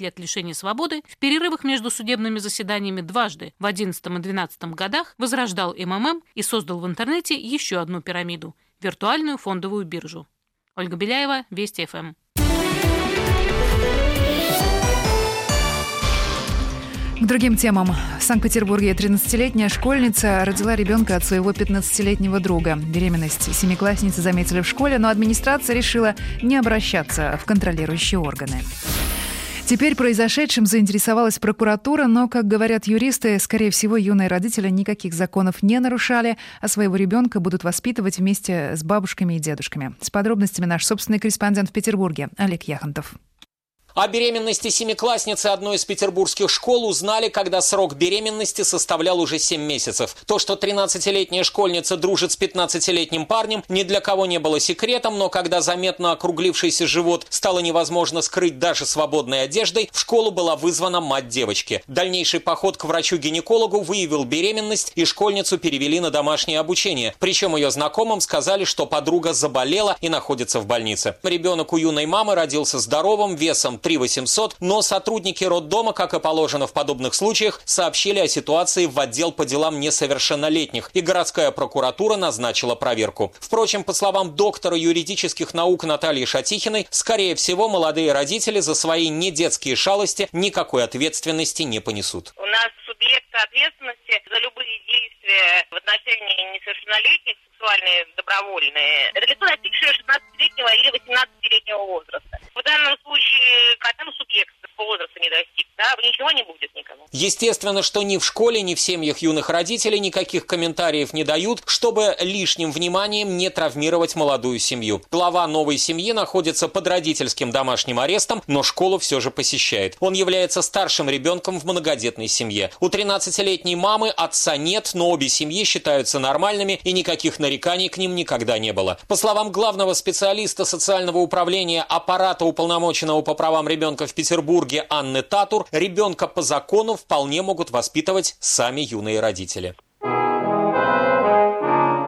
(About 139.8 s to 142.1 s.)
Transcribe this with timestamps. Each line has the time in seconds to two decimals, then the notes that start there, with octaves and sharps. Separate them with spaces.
140.03 B2 D#3 E4 G#4
140.40 E3 G3 G#3
140.72 B1 C#3 C4 B4 C5
141.21 G#3
141.60 C#3 F3 A#3 D4 D#4